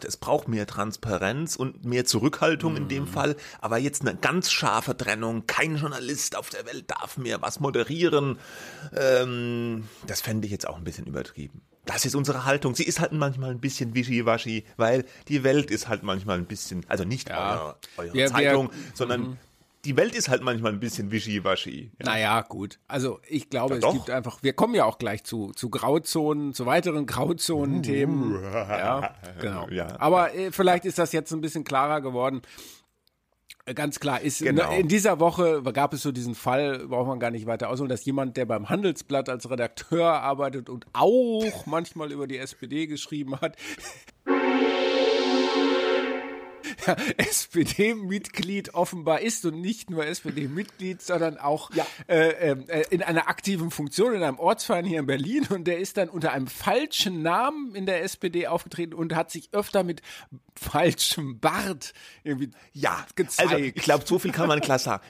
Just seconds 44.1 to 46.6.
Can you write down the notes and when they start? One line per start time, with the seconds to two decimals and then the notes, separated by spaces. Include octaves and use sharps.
44.26 C4 C#4 F#4 A4 A#4 C5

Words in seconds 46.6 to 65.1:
SPD-Mitglied offenbar ist und nicht nur SPD-Mitglied, sondern auch äh, äh, in einer aktiven Funktion in einem Ortsverein hier in Berlin und der ist dann unter einem falschen Namen in der SPD aufgetreten und hat sich öfter mit falschem Bart irgendwie Ja, gezeigt. also ich glaube, so viel kann man klar sagen.